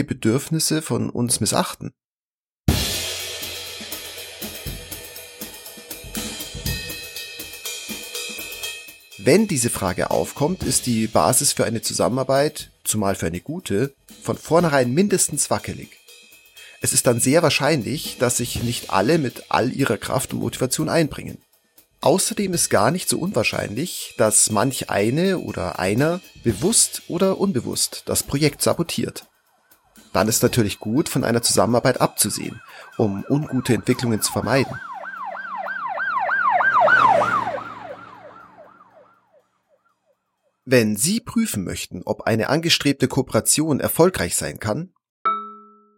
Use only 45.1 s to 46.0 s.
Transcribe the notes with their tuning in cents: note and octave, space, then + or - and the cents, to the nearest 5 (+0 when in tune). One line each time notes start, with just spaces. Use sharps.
G#4 +0 E6 +0